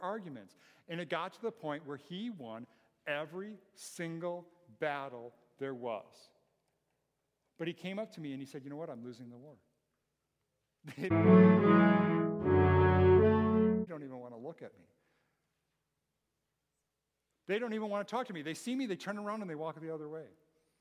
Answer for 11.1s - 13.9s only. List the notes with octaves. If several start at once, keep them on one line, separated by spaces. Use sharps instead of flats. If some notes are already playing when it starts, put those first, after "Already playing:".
Already playing: G#2 E3
F#3 A3
E3 G#3
F#2 D3 F#3
F#3 A3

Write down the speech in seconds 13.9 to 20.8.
don't even want to look at me. They don't even want to talk to me. They see me, they turn around and they walk the other way.